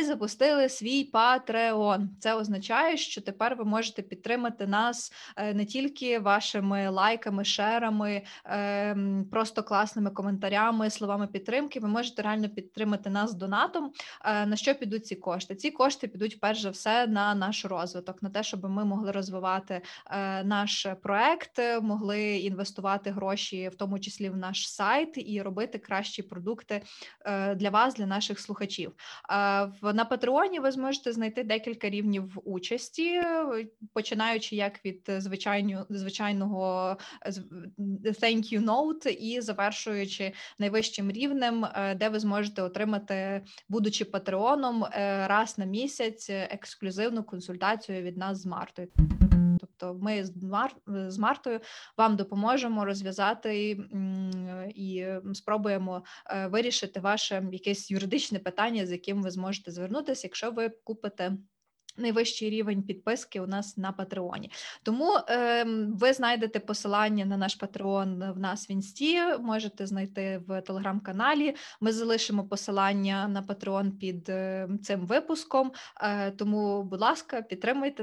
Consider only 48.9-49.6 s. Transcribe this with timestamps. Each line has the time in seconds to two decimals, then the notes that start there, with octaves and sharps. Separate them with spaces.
48.98 D#3
49.10 F3
49.21 F#3
49.32 F3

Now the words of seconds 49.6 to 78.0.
Тобто, ми з Мартою вам допоможемо розв'язати розв'язати і спробуємо е, вирішити ваше якесь юридичне питання, з яким ви зможете звернутися, якщо ви купите. Найвищий рівень підписки у нас на Патреоні. Тому е, ви знайдете посилання на наш Патреон в нас в інсті, можете знайти в телеграм-каналі. Ми залишимо посилання на Патреон під е, цим випуском. Е, тому, будь ласка, підтримуйте